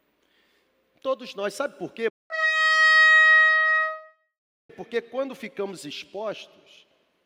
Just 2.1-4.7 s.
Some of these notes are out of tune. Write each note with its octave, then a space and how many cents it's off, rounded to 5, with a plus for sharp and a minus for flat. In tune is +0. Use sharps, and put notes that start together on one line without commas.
D#5 +25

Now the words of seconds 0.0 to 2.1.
Todos nós, sabe por quê?